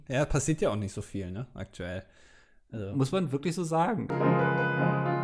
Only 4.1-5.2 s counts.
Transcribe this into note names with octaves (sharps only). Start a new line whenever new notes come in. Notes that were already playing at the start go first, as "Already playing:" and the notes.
Already playing: C#3 F3 G#3 G#4 A#4
C#3 F3 G#3 A#4
B4
B4
C#3 F3 G#3
F4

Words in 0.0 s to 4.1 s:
Ja, passiert ja auch nicht so viel, ne, aktuell. Also, Muss man wirklich so sagen.